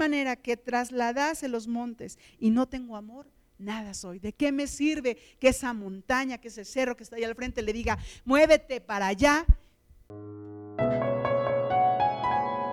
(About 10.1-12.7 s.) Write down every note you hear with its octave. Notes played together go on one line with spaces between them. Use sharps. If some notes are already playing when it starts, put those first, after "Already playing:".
Already playing: G#2
C#2 B2 B3 E5
C#5
C#5
C#5
F#5
G#5
B5
G#5